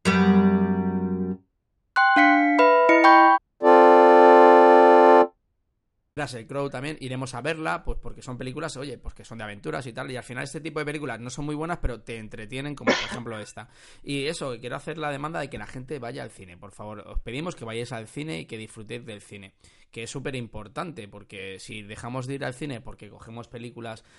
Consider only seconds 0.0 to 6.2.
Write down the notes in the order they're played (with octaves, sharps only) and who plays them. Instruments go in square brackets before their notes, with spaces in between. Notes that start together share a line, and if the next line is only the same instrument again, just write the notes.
[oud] F#2 G3 B3
[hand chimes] G5 C6 F#6
D4 F5 B6 C#7
B4 E5 B5
E4 D#5 C#7
G5 B5 C#6 G6
[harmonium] C4 F4 A4 D5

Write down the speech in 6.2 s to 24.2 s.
Russell Crowe también, iremos a verla, pues porque son películas, oye, pues que son de aventuras y tal, y al final este tipo de películas no son muy buenas, pero te entretienen, como por ejemplo esta. Y eso, quiero hacer la demanda de que la gente vaya al cine, por favor, os pedimos que vayáis al cine y que disfrutéis del cine. Que es súper importante, porque si dejamos de ir al cine porque cogemos películas